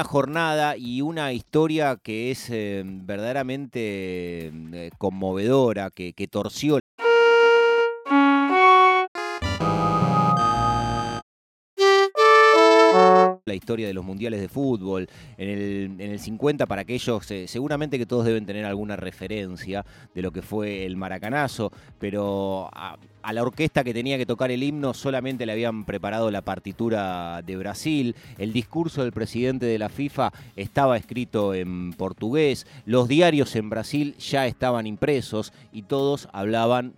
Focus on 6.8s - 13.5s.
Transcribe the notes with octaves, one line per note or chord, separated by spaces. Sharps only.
A#4
C#4
F#4 C#6
F4 G#4
E2 G2 D5 B5 F6
A1 G#2 E3 G3 F5 G#5 D#6
C3 E3 F#3
G#1 A#2 G6
A#1
G4
A4 D5
E4
F#3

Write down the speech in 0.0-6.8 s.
jornada y una historia que es eh, verdaderamente eh, conmovedora, que, torció